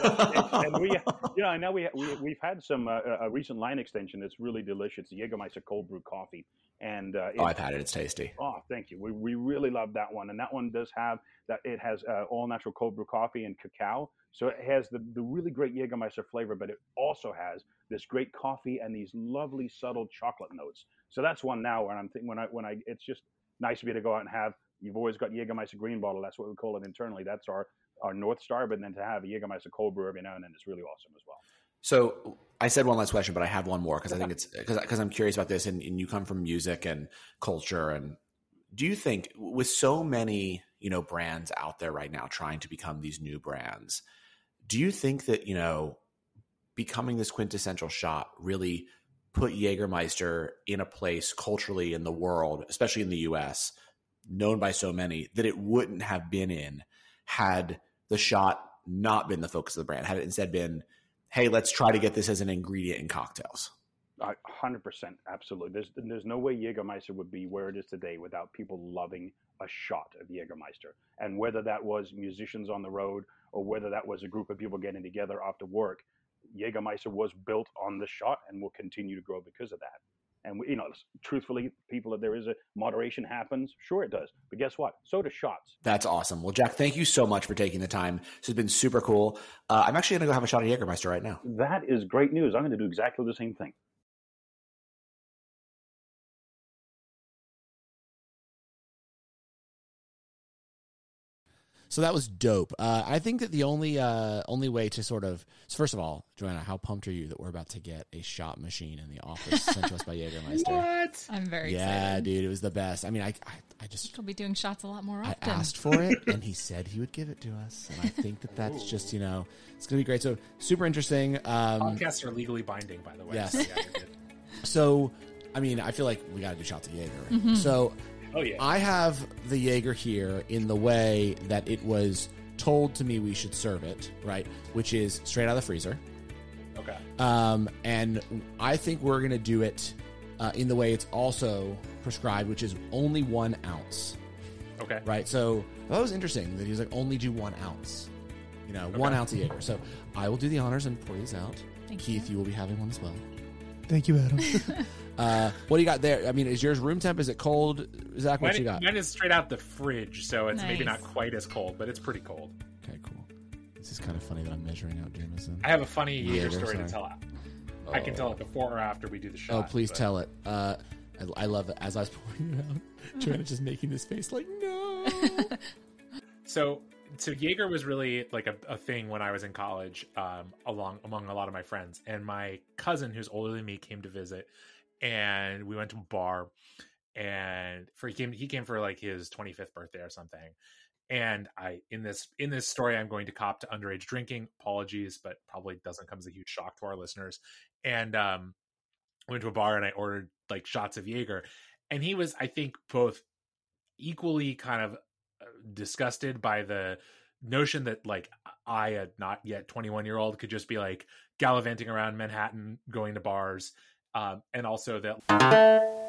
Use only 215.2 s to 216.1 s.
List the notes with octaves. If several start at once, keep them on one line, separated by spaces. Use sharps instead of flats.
G#2
C3
A3